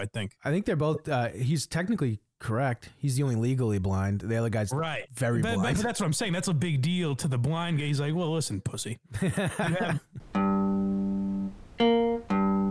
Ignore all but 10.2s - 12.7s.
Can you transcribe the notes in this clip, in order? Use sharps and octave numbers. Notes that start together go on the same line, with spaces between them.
G2
A#3
G2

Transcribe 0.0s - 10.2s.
I think. I think they're both. Uh, he's technically correct. He's the only legally blind. The other guy's Right. very But- but blind. that's what I'm saying. That's a big deal to the blind guy. He's like, well, listen, pussy, you have,